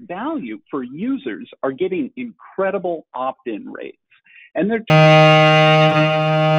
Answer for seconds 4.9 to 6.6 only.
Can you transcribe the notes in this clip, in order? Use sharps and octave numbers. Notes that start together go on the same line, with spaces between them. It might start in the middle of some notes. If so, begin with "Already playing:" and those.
Already playing: D#3
D#3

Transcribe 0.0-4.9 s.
value for users are getting incredible opt in rates, and they're